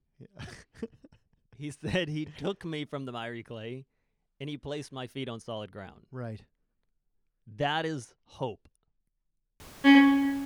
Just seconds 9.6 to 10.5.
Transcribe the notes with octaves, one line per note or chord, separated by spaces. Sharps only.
C#4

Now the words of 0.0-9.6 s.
Yeah. He said he took me from the miry clay and he placed my feet on solid ground. right. That is hope.